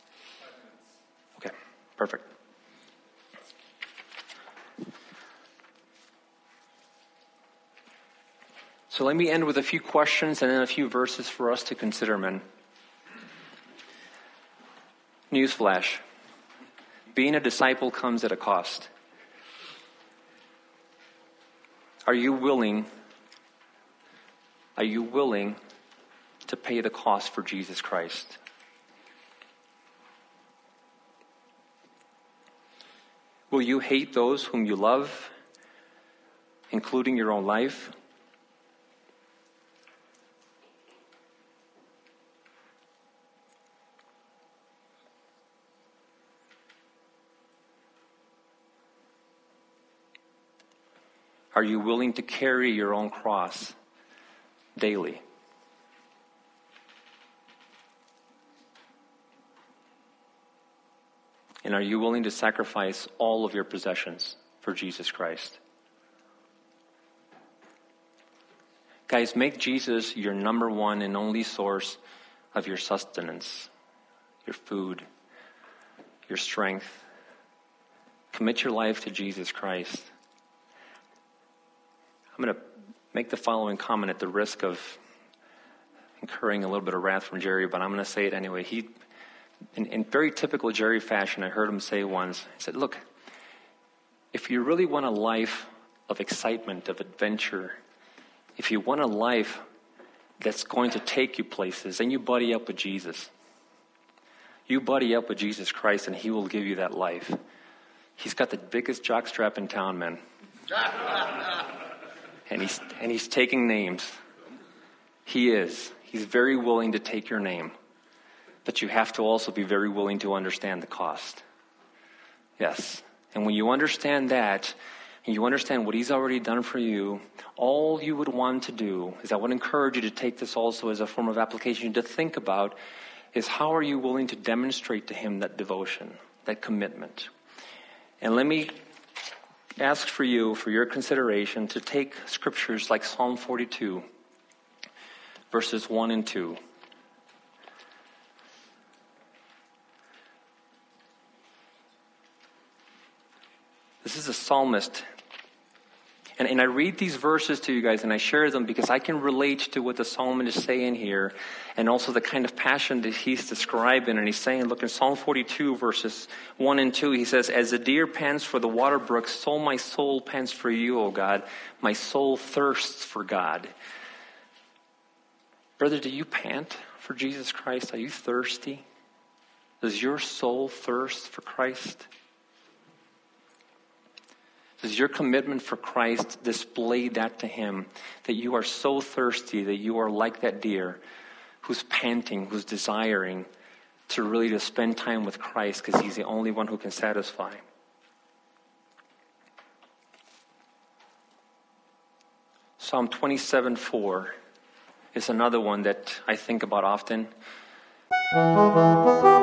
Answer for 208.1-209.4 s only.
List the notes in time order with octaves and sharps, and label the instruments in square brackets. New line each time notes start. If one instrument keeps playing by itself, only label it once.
[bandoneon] F#5
E3
G#3
E3
B3
G4